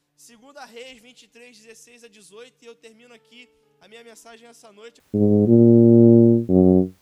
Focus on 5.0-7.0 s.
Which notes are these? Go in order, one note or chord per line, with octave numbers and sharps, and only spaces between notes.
G#2
A#2
F#2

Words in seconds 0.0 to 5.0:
Segunda Reis 23, 16 a 18, e eu termino aqui a minha mensagem essa noite.